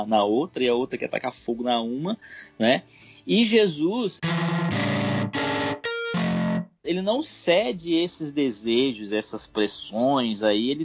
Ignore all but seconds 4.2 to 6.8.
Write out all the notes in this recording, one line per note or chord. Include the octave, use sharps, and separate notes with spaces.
E3 F3
A2 C#3 G3 D4
C#4 D4 G#4 A#4
A#4
F3 A3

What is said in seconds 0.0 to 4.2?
na outra e a outra quer tacar fogo na uma, né? E Jesus,